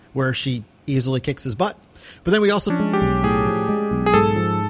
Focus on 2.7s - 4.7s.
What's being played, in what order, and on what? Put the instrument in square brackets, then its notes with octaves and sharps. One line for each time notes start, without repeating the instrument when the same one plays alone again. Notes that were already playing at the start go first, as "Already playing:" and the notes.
Already playing: [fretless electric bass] F3 [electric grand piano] C#4 D4
[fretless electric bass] G#3
[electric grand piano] G4
[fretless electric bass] B1
[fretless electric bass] A2 [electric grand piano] G#4
[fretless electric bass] F3
G#3
B1
[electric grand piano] G#4
[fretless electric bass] G#2 [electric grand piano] A4
[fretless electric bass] F3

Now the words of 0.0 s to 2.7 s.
where she easily kicks his butt. But then we also